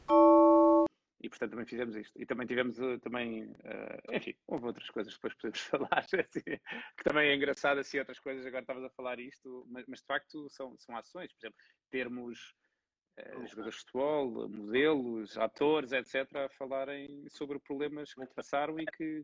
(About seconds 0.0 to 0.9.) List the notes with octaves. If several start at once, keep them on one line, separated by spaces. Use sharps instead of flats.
E4 D5 A5 C#6